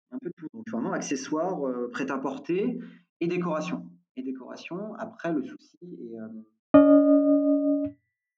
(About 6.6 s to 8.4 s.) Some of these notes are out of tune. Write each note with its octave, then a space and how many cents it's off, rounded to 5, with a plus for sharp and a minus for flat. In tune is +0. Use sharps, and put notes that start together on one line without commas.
C#4 +45 D#5 -25